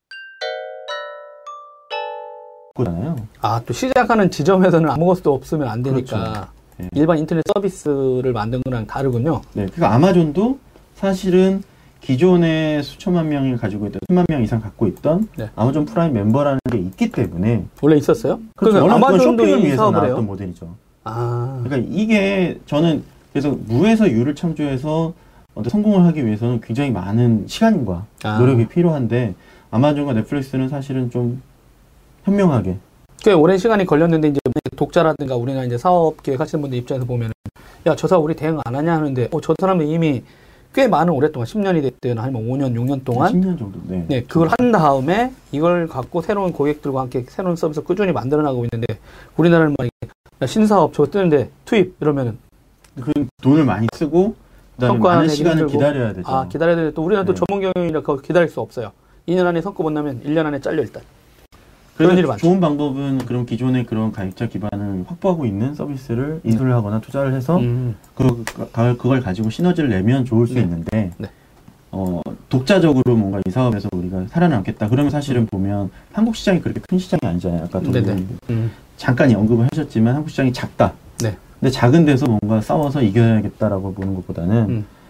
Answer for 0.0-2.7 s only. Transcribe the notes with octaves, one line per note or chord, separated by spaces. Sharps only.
G6 F7
A#4 C5 D#5 F#5 F#6 B6
D5 B5 E6 F#6 A#6
D6
A4 B4 D5 G#5 A5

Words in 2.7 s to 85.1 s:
거잖아요. 아, 또 시작하는 지점에서는 아무것도 없으면 안 되니까 그렇죠. 네. 일반 인터넷 서비스를 만든 거랑 다르군요. 네, 그러니까 아마존도 사실은 기존에 수천만 명을 가지고 있던 수만 명 이상 갖고 있던 네. 아마존 프라임 멤버라는 게 있기 때문에 원래 있었어요? 그렇죠. 그러니까 아마존도 쇼핑을 이 위해서 나왔던 해요. 모델이죠. 아, 그러니까 이게 저는 그래서 무에서 유를 창조해서 어떤 성공을 하기 위해서는 굉장히 많은 시간과 아. 노력이 필요한데 아마존과 넷플릭스는 사실은 좀 현명하게 꽤 오랜 시간이 걸렸는데 이제 독자라든가 우리나 이제 사업 계획하시는 분들 입장에서 보면 야, 저 사업 우리 대응 안 하냐 하는데 어, 저 사람은 이미 꽤 많은 오랫동안 10년이 됐든 아니면 5년, 6년 동안 10년 정도. 네. 네, 그걸 한 다음에 이걸 갖고 새로운 고객들과 함께 새로운 서비스 를 꾸준히 만들어 나가고 있는데 우리나라는 막 야, 신사업 저거 뜨는데 투입 이러면은 그 돈을 많이 쓰고 그다음에 성과 많은 내기 시간을 힘들고. 기다려야 되죠. 아, 기다려야 되는데 또또 네. 전문 경영이라 기다릴 수 없어요. 2년 안에 성과 못 나면 1년 안에 잘려 일단. 그런 일이 많죠. 좋은 방법은 그럼 기존의 그런 가입자 기반을 확보하고 있는 서비스를 인수를 하거나 투자를 해서 음. 그, 그걸, 그걸 가지고 시너지를 내면 좋을 수 네. 있는데 네. 어, 독자적으로 뭔가 이 사업에서 우리가 살아남겠다. 그러면 사실은 보면 한국 시장이 그렇게 큰 시장이 아니잖아요. 아까 도 음. 네네. 음. 잠깐 언급을 하셨지만 한국 시장이 작다. 네. 근데 작은 데서 뭔가 싸워서 이겨야겠다라고 보는 것보다는 음.